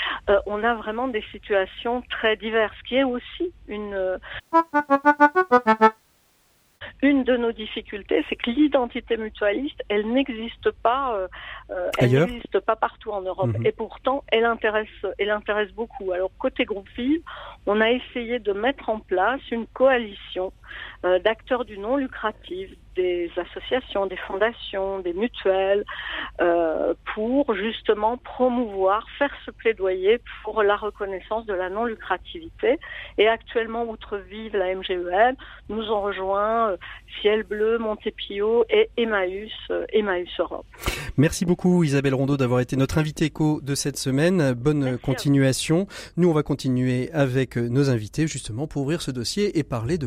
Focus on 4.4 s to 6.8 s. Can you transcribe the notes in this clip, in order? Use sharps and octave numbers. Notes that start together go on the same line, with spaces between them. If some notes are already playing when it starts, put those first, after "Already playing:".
E4
D4
C#4
D4
D4
F#4
B3 B4
A3 A4
A3 A4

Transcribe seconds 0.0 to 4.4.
euh, on a vraiment des situations très diverses, qui est aussi une